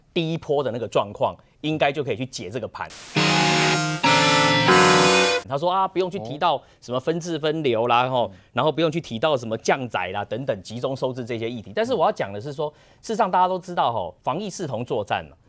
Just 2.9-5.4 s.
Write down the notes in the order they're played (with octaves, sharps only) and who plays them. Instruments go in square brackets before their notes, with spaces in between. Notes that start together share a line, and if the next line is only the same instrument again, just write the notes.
[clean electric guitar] D#3 [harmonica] F3 F4 [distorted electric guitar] F#3 G#4
[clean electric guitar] E2 D3 C#4 [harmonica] D4 A4 [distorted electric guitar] C5 A#5
[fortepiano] F#2 [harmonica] D4 D#4 F4 [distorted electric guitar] B4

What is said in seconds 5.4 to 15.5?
他说啊，不用去提到什么分治分流啦，然后然后不用去提到什么降载啦等等集中收治这些议题。但是我要讲的是说，事实上大家都知道吼，防疫视同作战嘛。